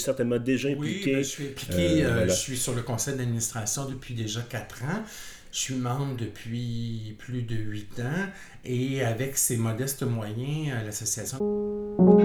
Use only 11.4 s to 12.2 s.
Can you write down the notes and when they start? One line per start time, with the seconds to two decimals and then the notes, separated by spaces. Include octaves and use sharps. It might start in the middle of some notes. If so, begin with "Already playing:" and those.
Already playing: G#3
11.99 F#3
12.07 G#3